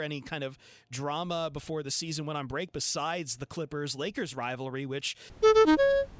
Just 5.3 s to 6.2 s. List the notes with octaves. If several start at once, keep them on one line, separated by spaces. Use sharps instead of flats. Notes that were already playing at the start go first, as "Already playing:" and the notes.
A4
A4
D#4
C#5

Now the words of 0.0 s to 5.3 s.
any kind of drama before the season went on break besides the clippers lakers rivalry which